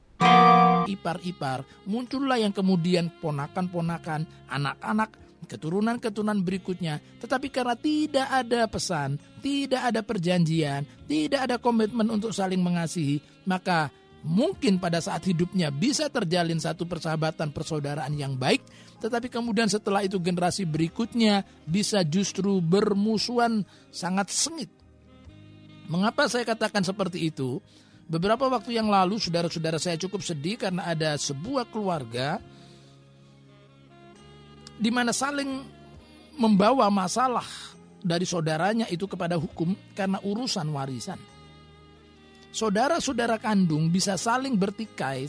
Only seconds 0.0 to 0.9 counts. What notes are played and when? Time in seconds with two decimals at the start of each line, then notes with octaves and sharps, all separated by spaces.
0.21 F3 A#3 B3 A#4 C6 D6